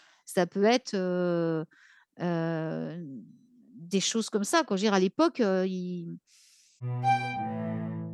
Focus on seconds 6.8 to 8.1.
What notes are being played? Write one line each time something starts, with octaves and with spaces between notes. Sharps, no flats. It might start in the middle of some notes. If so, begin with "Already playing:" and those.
Already playing: B2
G5
A2 E3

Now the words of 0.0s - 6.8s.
Ça peut être, des choses comme ça, quoi. Je veux dire à l'époque, heu, ils